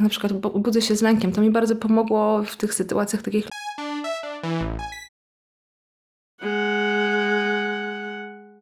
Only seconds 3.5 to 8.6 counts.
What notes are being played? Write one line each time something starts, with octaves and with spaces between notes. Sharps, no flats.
G#5
D4
E5
D4
E3
A1
G#5
B6
G#3 F#5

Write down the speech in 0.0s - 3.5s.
na przykład budzę się z lękiem, to mi bardzo pomogło w tych sytuacjach takich